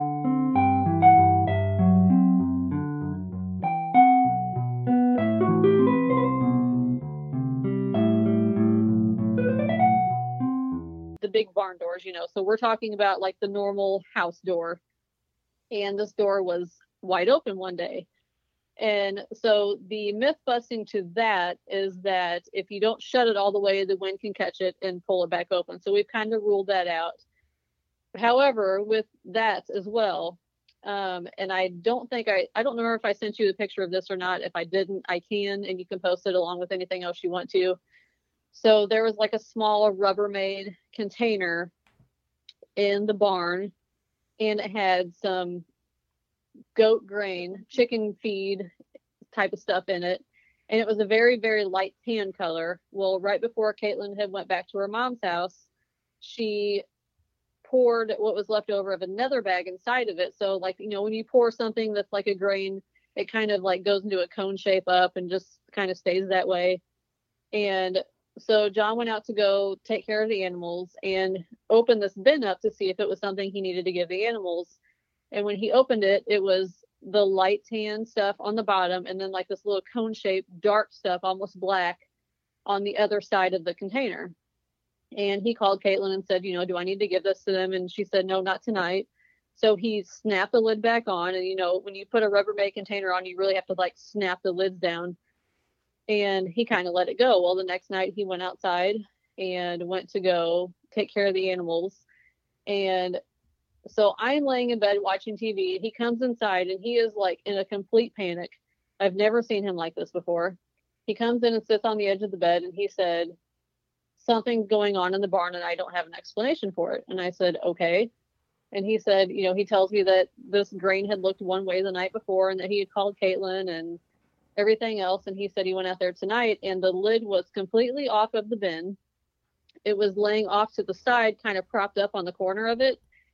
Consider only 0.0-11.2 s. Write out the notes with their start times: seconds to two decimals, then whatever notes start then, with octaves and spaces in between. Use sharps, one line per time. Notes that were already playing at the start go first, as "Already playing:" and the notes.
Already playing: D3 F#5
0.25 C4
0.55 G2 G5
0.86 E3
1.02 F#5
1.17 G2
1.47 G2 E5
1.79 F#3
2.10 C4
2.40 F#2
2.71 D3
3.01 F#2
3.32 F#2
3.63 E3 G5
3.94 C4 F#5
4.25 B1
4.56 B2
4.87 B3
5.18 A2 E5
5.41 F#4
5.48 E3
5.64 G4
5.79 C4
5.87 B4
6.10 C2 C5
6.17 B4
6.24 C5
6.41 B2
6.71 C2
7.02 D2
7.33 C3
7.64 G3
7.94 A2 E5
8.26 G3
8.56 A2
8.87 B1
9.18 A2
9.38 B4
9.49 B1 C5
9.59 D5
9.69 E5
9.79 B1 F#5
10.10 B2
10.40 C4
10.72 E2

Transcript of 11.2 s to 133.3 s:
the big barn doors you know. So we're talking about like the normal house door. And this door was wide open one day and so the myth busting to that is that if you don't shut it all the way the wind can catch it and pull it back open so we've kind of ruled that out however with that as well um, and I don't think I, I don't remember if I sent you the picture of this or not. If I didn't, I can, and you can post it along with anything else you want to. So there was like a small Rubbermaid container in the barn, and it had some goat grain, chicken feed type of stuff in it. And it was a very, very light tan color. Well, right before Caitlin had went back to her mom's house, she poured what was left over of another bag inside of it. So like, you know, when you pour something that's like a grain, it kind of like goes into a cone shape up and just kind of stays that way. And so John went out to go take care of the animals and open this bin up to see if it was something he needed to give the animals. And when he opened it, it was the light tan stuff on the bottom and then like this little cone shaped dark stuff, almost black, on the other side of the container. And he called Caitlin and said, you know, do I need to give this to them? And she said, no, not tonight. So he snapped the lid back on. And, you know, when you put a Rubbermaid container on, you really have to like snap the lids down. And he kind of let it go. Well, the next night he went outside and went to go take care of the animals. And so I'm laying in bed watching TV. and He comes inside and he is like in a complete panic. I've never seen him like this before. He comes in and sits on the edge of the bed and he said, Something's going on in the barn and I don't have an explanation for it. And I said, Okay. And he said, You know, he tells me that this grain had looked one way the night before and that he had called Caitlin and everything else. And he said he went out there tonight and the lid was completely off of the bin. It was laying off to the side, kind of propped up on the corner of it